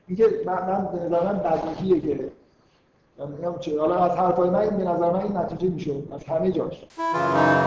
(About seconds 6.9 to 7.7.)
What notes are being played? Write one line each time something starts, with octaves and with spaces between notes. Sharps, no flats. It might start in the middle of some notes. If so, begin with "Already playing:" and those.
E4
F#2 C#3 E3 F4
D#4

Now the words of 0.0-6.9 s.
اینکه من به نظر من که حالا از حرفای من این به نظر من این نتیجه می‌شد. از همه جاش.